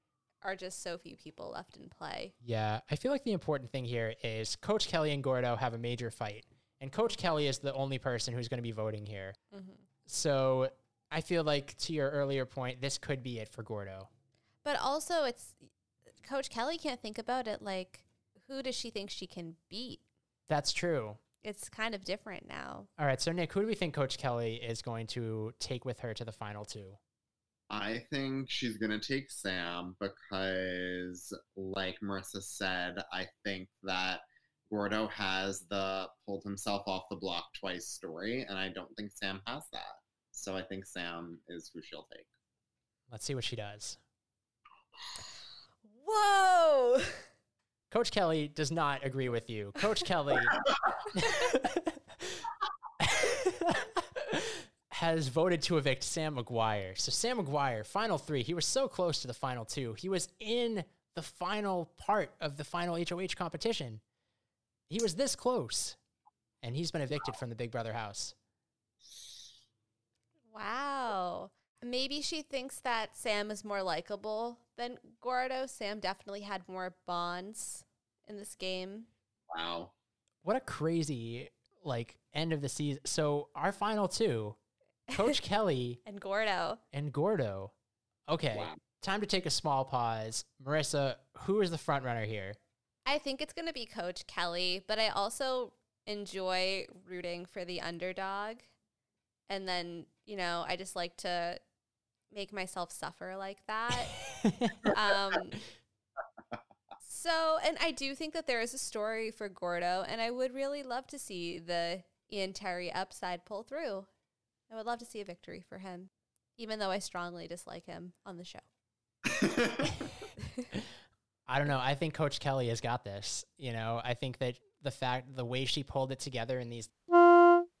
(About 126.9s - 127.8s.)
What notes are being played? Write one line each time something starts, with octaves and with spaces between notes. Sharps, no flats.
F4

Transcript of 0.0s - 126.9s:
are just so few people left in play. Yeah, I feel like the important thing here is Coach Kelly and Gordo have a major fight, and Coach Kelly is the only person who's going to be voting here. Mm-hmm. So I feel like, to your earlier point, this could be it for Gordo. But also, it's Coach Kelly can't think about it like who does she think she can beat? That's true. It's kind of different now. All right, so Nick, who do we think Coach Kelly is going to take with her to the final two? I think she's gonna take Sam because, like Marisa said, I think that Gordo has the pulled himself off the block twice story, and I don't think Sam has that. So I think Sam is who she'll take. Let's see what she does. Whoa! Coach Kelly does not agree with you. Coach Kelly has voted to evict Sam McGuire. So Sam McGuire, final three. He was so close to the final two. He was in the final part of the final HOH competition. He was this close, and he's been evicted from the Big Brother house. Wow. Maybe she thinks that Sam is more likable than Gordo. Sam definitely had more bonds in this game. Wow. What a crazy like end of the season. So our final two, Coach Kelly And Gordo. and Gordo. Okay, Wow. time to take a small pause. Marisa, who is the front runner here? I think it's going to be Coach Kelly, but I also enjoy rooting for the underdog. And then, you know, I just like to make myself suffer like that. um, so, and I do think that there is a story for Gordo, and I would really love to see the Ian Terry upside pull through. I would love to see a victory for him, even though I strongly dislike him on the show. I don't know. I think Coach Kelly has got this. You know, I think that the fact, the way she pulled it together in these